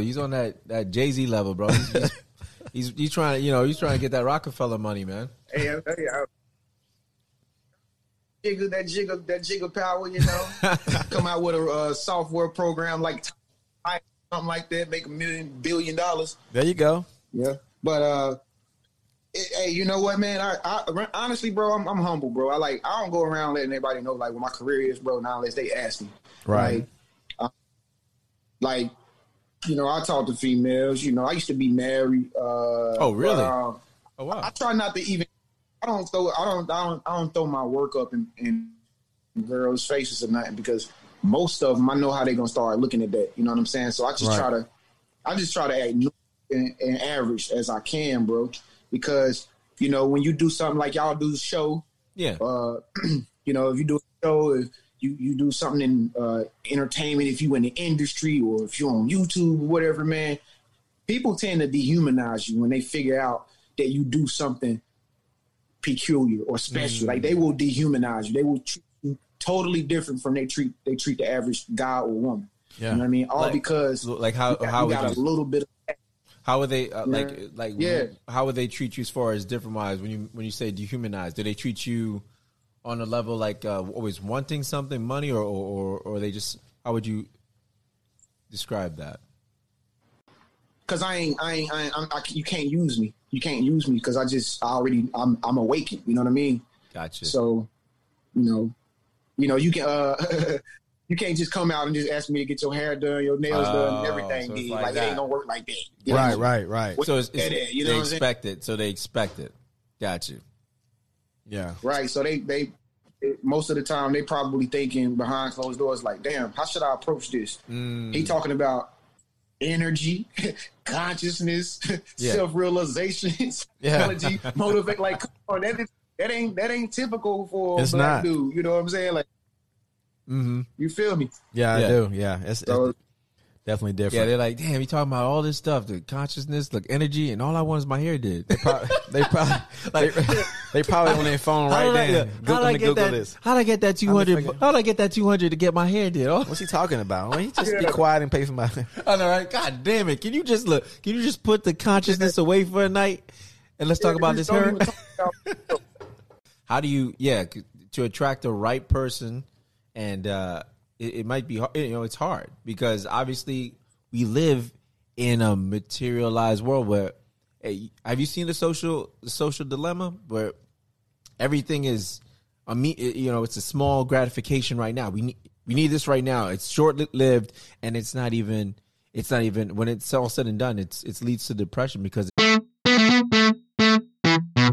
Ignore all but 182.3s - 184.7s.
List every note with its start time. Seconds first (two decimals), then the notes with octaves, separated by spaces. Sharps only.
182.39 A3
182.86 B3
182.98 A3
183.10 B3
183.32 A3
183.80 A3
184.25 E3
184.57 B2